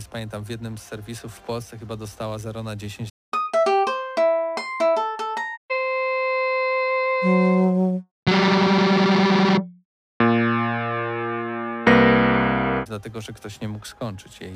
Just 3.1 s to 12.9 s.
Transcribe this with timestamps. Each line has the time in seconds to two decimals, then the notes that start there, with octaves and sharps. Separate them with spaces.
3.33 D#6
3.53 E5
3.66 G4
3.87 C5
4.17 E4
4.57 C6
4.80 E4
4.96 A4
5.19 A4
5.37 A#5
5.70 C5
7.22 F#3
8.27 F#3 G3
10.20 A#2
11.87 C2 A#3 B4 A#6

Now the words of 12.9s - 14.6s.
dlatego że ktoś nie mógł skończyć jej